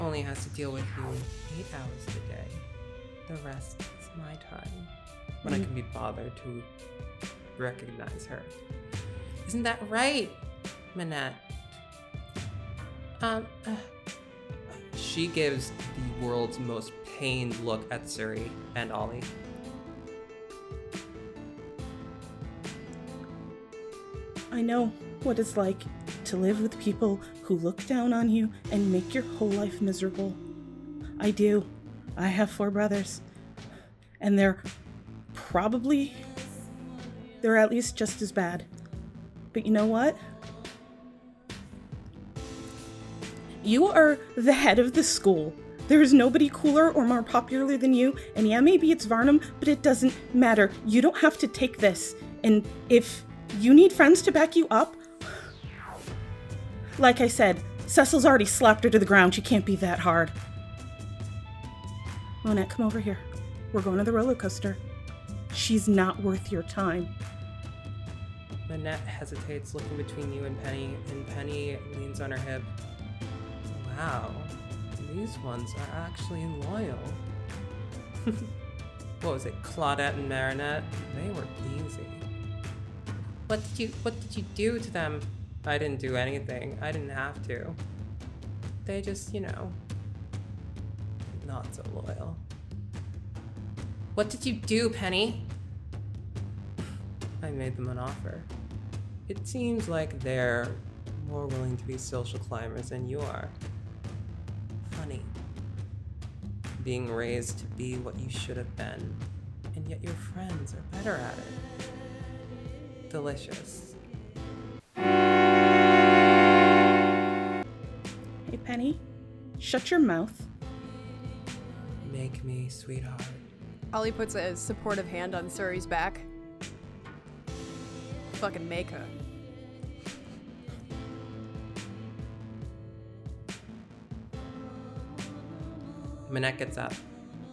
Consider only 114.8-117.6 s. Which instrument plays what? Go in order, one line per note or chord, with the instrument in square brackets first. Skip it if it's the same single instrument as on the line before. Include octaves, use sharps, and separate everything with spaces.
[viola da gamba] G2 F4 F#4